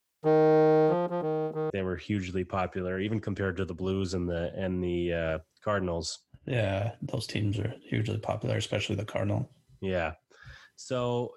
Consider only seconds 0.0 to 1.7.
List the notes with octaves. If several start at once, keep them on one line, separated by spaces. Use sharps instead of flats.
D#3
F3
F3
D#3
D#3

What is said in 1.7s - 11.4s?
they were hugely popular, even compared to the Blues and the and the uh, Cardinals. Yeah, those teams are hugely popular, especially the Cardinal. Yeah. So